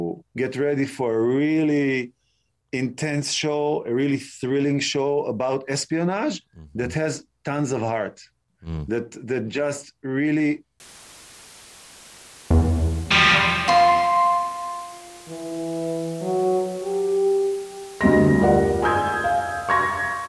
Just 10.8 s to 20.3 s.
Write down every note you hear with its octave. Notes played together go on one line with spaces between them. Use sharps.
E2
F3 G3
F4 C6
E3
F#3
G4
D2 G2 D#5 A#6
F4 G4 A#4 D5 F#5
G#5 D#6 E6 G6 G#6
F5
C#6 G#6 A#6